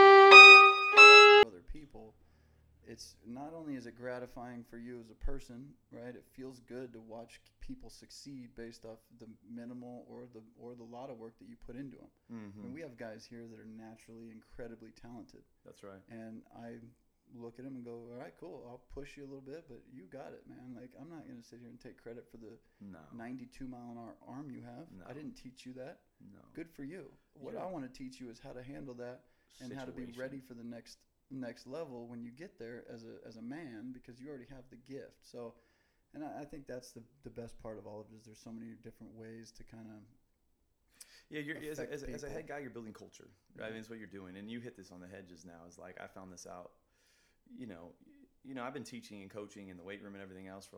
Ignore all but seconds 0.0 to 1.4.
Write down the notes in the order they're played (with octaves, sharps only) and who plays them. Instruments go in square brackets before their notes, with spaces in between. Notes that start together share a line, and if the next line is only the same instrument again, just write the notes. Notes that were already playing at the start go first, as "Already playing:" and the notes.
Already playing: [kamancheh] G4
[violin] D#6
[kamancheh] G#4 [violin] E6